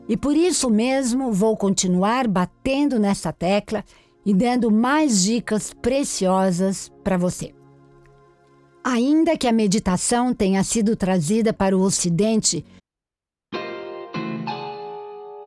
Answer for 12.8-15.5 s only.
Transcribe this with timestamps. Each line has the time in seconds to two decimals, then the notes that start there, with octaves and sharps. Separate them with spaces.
13.54 F4 G4 A#4 C5 D#5 F5
14.14 C#3 E3 A3 E4 F#4 C5
14.47 G#4 D5 F5 F#5 G#5 A5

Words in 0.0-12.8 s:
E por isso mesmo vou continuar batendo nessa tecla e dando mais dicas preciosas para você. Ainda que a meditação tenha sido trazida para o Ocidente